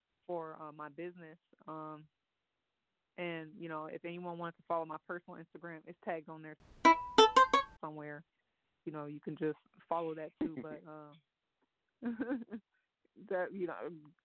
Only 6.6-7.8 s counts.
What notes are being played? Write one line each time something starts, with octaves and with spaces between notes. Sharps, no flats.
E4
A4
C5
C#5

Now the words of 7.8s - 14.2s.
somewhere. You know, you can just follow that too. but uh, that you know,